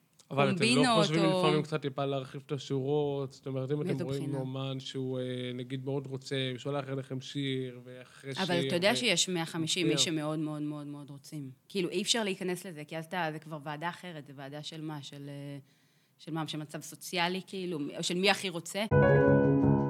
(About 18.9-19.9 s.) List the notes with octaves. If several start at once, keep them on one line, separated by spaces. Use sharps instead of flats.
C#2 B4
C#5
C#3 G#3
B4
C#2
C#3 G#3
C#2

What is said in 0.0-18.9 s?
אבל אתם לא חושבים או- לפעמים קצת טיפה להרחיב את השורות? זאת אומרת, אם אתם רואים? אומן שהוא אה, נגיד מאוד רוצה, הוא שולח אליכם שיר, ואחרי שיר... אבל אתה יודע ו- שיש 150 איש. שמאוד מאוד מאוד מאוד רוצים. כאילו, אי אפשר להיכנס לזה, כי אז אתה, זה כבר ועדה אחרת, זה ועדה של מה? של... אה, של מה? של מצב סוציאלי, כאילו? או של מי הכי רוצה?